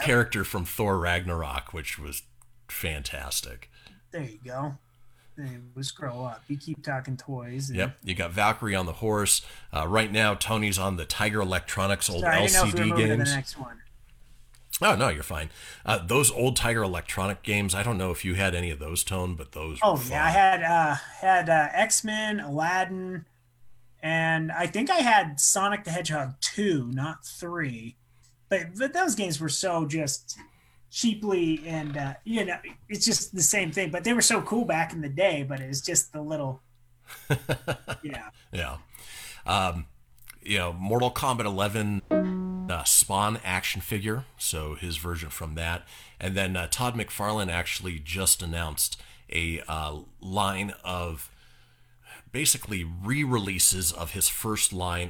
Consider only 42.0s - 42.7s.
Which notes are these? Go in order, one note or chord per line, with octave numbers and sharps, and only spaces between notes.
F#3 D#4